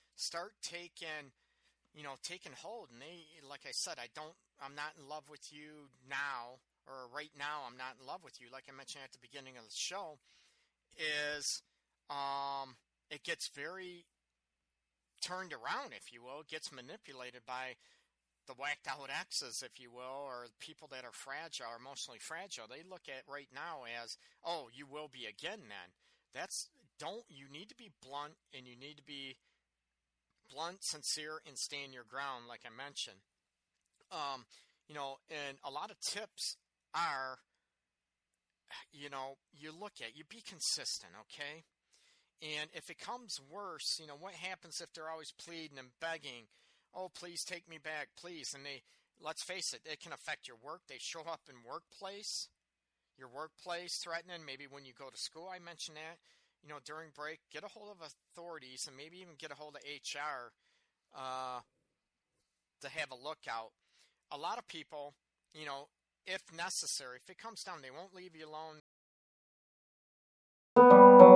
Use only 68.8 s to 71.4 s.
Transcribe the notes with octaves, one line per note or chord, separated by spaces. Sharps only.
B3
G3
F#3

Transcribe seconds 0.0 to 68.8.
start taking you know taking hold and they like i said i don't i'm not in love with you now or right now i'm not in love with you like i mentioned at the beginning of the show is um it gets very turned around if you will it gets manipulated by the whacked out exes, if you will, or people that are fragile, emotionally fragile, they look at right now as, oh, you will be again then. That's, don't, you need to be blunt and you need to be blunt, sincere, and stand your ground, like I mentioned. Um, you know, and a lot of tips are, you know, you look at, you be consistent, okay? And if it comes worse, you know, what happens if they're always pleading and begging? oh, please take me back, please. And they, let's face it, it can affect your work. They show up in workplace, your workplace threatening. Maybe when you go to school, I mentioned that. You know, during break, get a hold of authorities and maybe even get a hold of HR uh, to have a lookout. A lot of people, you know, if necessary, if it comes down, they won't leave you alone.